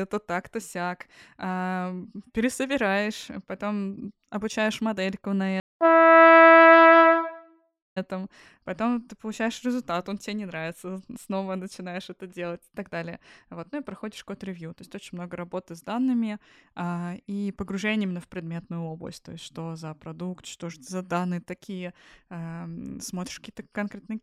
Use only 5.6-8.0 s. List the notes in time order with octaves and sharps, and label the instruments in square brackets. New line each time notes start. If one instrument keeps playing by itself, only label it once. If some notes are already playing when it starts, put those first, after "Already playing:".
[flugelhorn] E4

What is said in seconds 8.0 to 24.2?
этом, потом ты получаешь результат, он тебе не нравится, снова начинаешь это делать и так далее. Вот, ну и проходишь код-ревью, то есть очень много работы с данными а, и погружением именно в предметную область, то есть что за продукт, что же за данные такие, а, смотришь какие-то конкретные